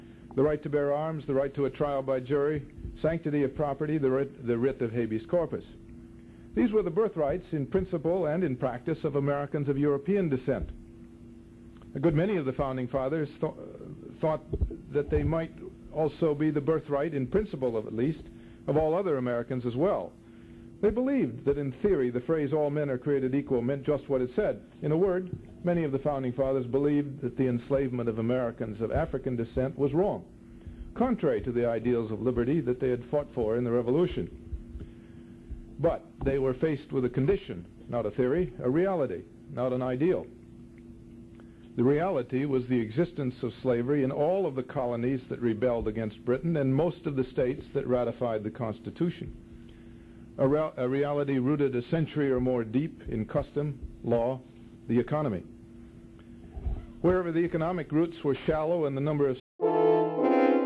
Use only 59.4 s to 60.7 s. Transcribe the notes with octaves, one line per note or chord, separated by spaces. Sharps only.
E3 D#4 F4 A4
C4 C#4 D#4 F4 G#4 B4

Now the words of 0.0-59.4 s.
The right to bear arms, the right to a trial by jury, sanctity of property, the writ, the writ of habeas corpus. These were the birthrights in principle and in practice of Americans of European descent. A good many of the founding fathers th- thought that they might also be the birthright, in principle of at least, of all other Americans as well. They believed that in theory the phrase all men are created equal meant just what it said. In a word, many of the founding fathers believed that the enslavement of Americans of African descent was wrong, contrary to the ideals of liberty that they had fought for in the Revolution. But they were faced with a condition, not a theory, a reality, not an ideal. The reality was the existence of slavery in all of the colonies that rebelled against Britain and most of the states that ratified the Constitution. A, re- a, reality rooted a century or more deep in custom, law, the economy. Wherever the economic roots were shallow and the number of